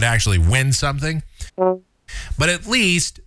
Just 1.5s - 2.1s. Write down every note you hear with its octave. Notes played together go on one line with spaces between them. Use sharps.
F#3